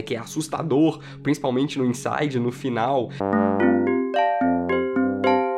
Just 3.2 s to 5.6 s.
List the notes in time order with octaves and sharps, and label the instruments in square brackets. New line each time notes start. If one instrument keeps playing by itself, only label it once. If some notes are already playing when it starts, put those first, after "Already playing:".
Already playing: [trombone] G2
[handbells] A3
C4 F4
G4
D5 F5 A5
[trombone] F2 [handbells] C4
[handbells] G4 C5
[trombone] G2 [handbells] C4
[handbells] G4 C5 F5 A5